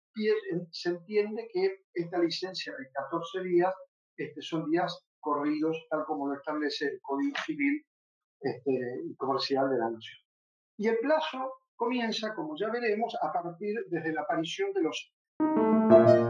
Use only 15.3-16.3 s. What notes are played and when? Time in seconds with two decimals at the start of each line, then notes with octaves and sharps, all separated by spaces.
15.40 D#4
15.56 A3
15.73 A3
15.90 A#2 E5
16.05 A#2 D#5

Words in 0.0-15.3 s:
se entiende que esta licencia de 14 días este, son días corridos, tal como lo establece el Código Civil este, y Comercial de la Nación. Y el plazo comienza, como ya veremos, a partir desde la aparición de los